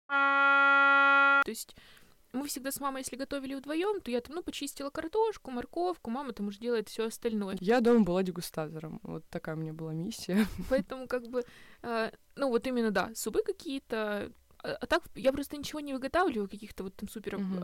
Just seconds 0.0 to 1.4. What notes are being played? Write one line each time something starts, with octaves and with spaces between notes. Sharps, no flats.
C#4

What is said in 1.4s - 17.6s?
То есть мы всегда с мамой, если готовили вдвоем, то я там, ну, почистила картошку, морковку, мама там уже делает все остальное. Я дома была дегустатором. Вот такая у меня была миссия. Поэтому, как бы, э, ну, вот именно, да, супы какие-то, а, а так я просто ничего не выготавливаю, каких-то вот там супер угу.